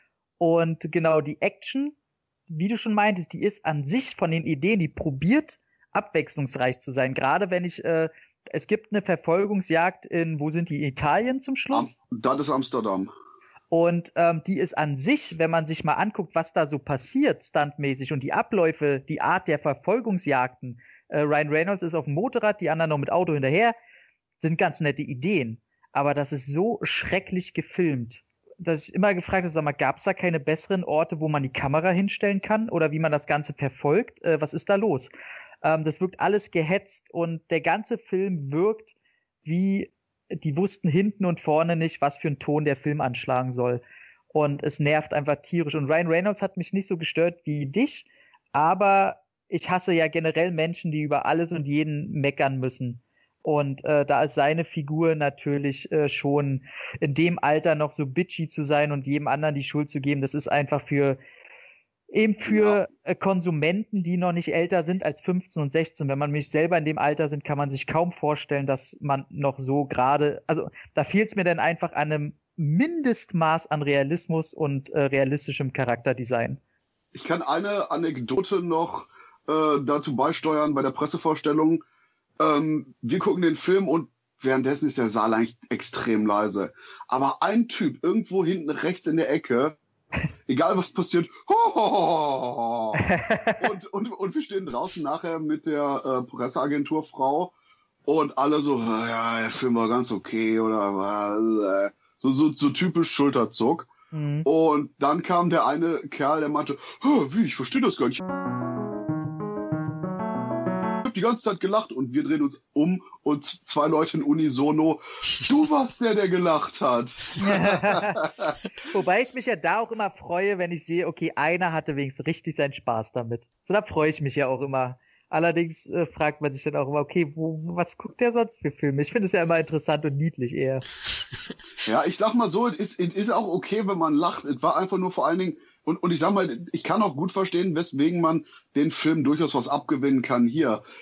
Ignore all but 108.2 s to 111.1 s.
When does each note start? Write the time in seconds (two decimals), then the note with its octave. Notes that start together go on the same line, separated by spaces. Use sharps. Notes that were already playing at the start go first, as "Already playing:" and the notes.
Already playing: F#3
108.29 C#4
108.45 B2
108.61 E4
108.77 G#3
108.92 D#4
109.08 D#3
109.24 D#3
109.40 G#3
109.56 D#4
109.72 D#3
109.88 D#3
110.03 F#3
110.19 A3
110.35 B2
110.51 E4
110.66 F#3
110.83 A3